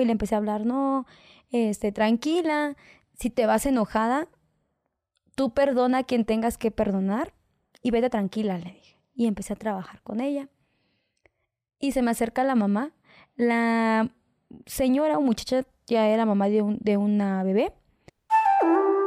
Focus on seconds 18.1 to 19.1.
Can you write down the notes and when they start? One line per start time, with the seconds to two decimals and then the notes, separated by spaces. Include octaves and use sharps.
18.31 A5
18.46 G5
18.61 E4
18.77 G4